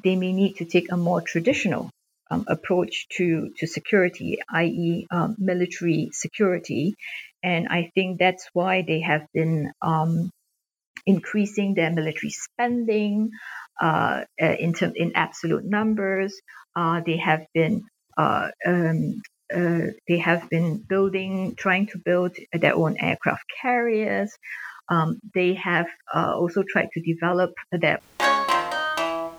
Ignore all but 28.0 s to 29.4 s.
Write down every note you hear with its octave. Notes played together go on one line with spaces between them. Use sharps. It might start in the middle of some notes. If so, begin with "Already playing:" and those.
G#3 C#4 C5 C#5
D#3 F3 C4
D#4
E3